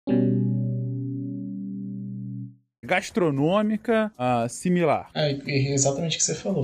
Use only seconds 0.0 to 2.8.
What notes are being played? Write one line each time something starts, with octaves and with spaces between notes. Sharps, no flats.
B2 G3 C#4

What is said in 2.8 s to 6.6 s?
gastronômica uh, similar? É, é exatamente o que você falou.